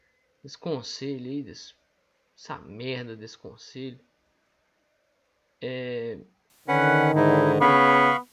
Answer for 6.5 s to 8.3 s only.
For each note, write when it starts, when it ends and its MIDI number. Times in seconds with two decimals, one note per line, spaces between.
6.68 7.72 50
6.68 7.72 51
6.68 7.12 61
6.68 7.12 71
6.68 7.12 78
7.15 7.57 44
7.15 7.52 63
7.15 7.52 64
7.61 8.10 49
7.61 8.16 59
7.61 8.17 77
7.61 8.17 83
7.61 8.17 85